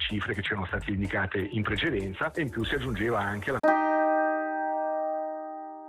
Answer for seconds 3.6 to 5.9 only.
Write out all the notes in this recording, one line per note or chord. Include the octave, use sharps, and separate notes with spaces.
D#4 G4